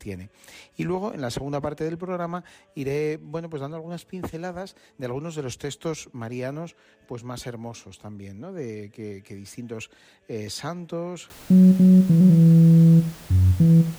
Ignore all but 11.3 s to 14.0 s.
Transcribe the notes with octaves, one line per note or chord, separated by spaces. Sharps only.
F#3
F#3
E3
F#3
E3
F#2
E3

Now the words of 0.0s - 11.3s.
tiene. Y luego en la segunda parte del programa iré, bueno, pues dando algunas pinceladas de algunos de los textos marianos pues más hermosos también, ¿no? De que, distintos eh, santos